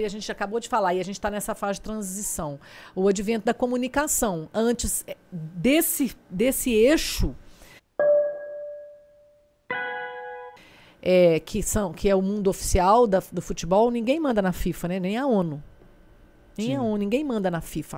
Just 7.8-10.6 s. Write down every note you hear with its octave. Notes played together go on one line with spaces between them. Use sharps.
D5
B4 F#5 G#5